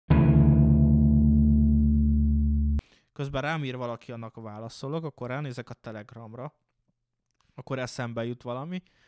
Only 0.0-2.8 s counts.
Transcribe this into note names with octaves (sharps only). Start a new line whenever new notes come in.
D2 C#3 E3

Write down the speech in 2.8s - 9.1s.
közben rám ír valaki, annak válaszolok, akkor ránézek a Telegramra, akkor eszembe jut valami,